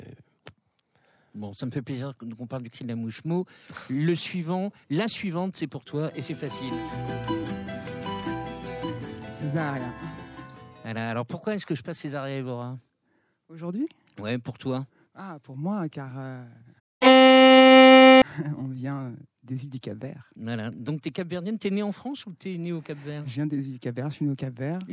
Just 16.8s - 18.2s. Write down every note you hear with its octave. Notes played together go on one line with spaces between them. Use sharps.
C4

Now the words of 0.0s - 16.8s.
Et Bon, ça me fait plaisir qu'on parle du cri de la mouche. Mo, le suivant, la suivante, c'est pour toi et c'est facile. Césaria. Voilà. Alors pourquoi est-ce que je passe Césaria Evora Aujourd'hui? Ouais, pour toi. Ah, pour moi, car euh,